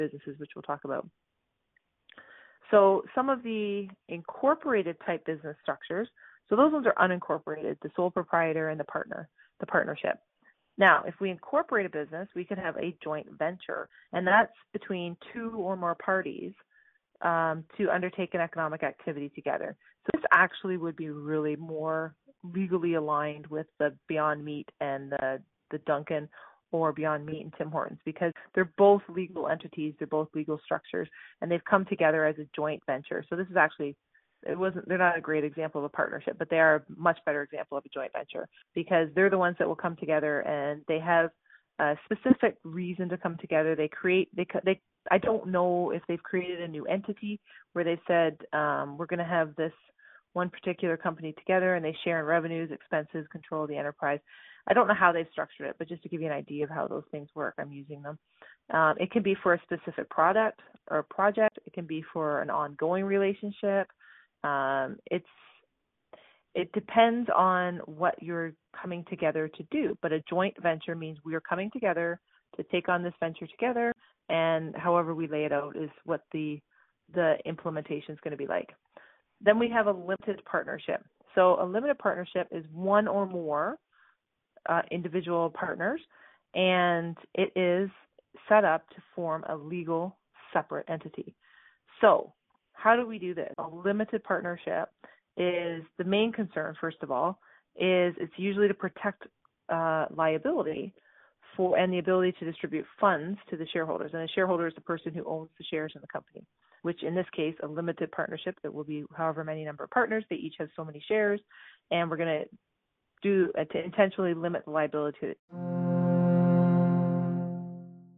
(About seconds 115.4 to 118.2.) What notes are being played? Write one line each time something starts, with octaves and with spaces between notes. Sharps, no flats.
C3 F3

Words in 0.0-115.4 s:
businesses, which we'll talk about. So some of the incorporated type business structures, so those ones are unincorporated, the sole proprietor and the partner, the partnership. Now, if we incorporate a business, we could have a joint venture, and that's between two or more parties um, to undertake an economic activity together. So this actually would be really more legally aligned with the Beyond Meat and the the Dunkin or Beyond Meat and Tim Hortons because they're both legal entities, they're both legal structures, and they've come together as a joint venture. So this is actually it wasn't they're not a great example of a partnership, but they are a much better example of a joint venture because they're the ones that will come together and they have a specific reason to come together. They create they they I don't know if they've created a new entity where they said um, we're going to have this one particular company together and they share in revenues, expenses, control the enterprise. I don't know how they've structured it, but just to give you an idea of how those things work, I'm using them. Um, it can be for a specific product or project. It can be for an ongoing relationship. Um, it's it depends on what you're coming together to do, but a joint venture means we are coming together to take on this venture together, and however we lay it out is what the the implementation is going to be like. Then we have a limited partnership. So a limited partnership is one or more uh, individual partners, and it is set up to form a legal separate entity. So how do we do this? A limited partnership is the main concern, first of all, is it's usually to protect uh, liability for and the ability to distribute funds to the shareholders. And a shareholder is the person who owns the shares in the company, which in this case, a limited partnership that will be however many number of partners. They each have so many shares, and we're going to do uh, to intentionally limit the liability